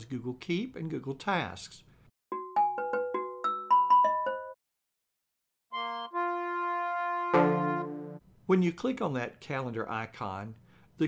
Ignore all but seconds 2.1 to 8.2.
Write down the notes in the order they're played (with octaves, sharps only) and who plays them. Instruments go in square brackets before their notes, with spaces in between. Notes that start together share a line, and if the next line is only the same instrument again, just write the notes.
[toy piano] F#4
G#5
B4
B4
F#4
E6
B5
B5
D#5
C5
[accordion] A#3 C6
F4
[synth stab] D3 F3